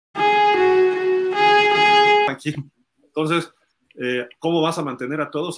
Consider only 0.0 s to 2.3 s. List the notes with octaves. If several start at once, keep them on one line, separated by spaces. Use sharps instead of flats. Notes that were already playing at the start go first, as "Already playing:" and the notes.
G#4
F#4
F#4
G#4
G#4